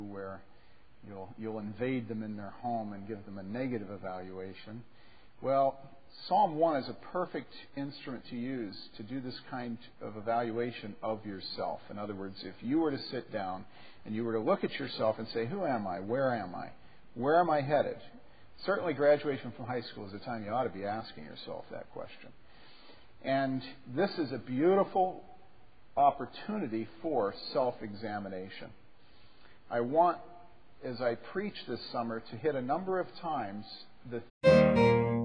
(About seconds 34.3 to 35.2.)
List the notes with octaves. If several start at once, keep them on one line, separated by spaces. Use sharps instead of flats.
D#2 D#3 G3 A#3 C5
A#2 A#3 A#4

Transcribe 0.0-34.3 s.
where you'll you'll invade them in their home and give them a negative evaluation. Well, Psalm 1 is a perfect instrument to use to do this kind of evaluation of yourself. In other words, if you were to sit down and you were to look at yourself and say, Who am I? Where am I? Where am I headed? Certainly, graduation from high school is the time you ought to be asking yourself that question. And this is a beautiful opportunity for self examination. I want, as I preach this summer, to hit a number of times the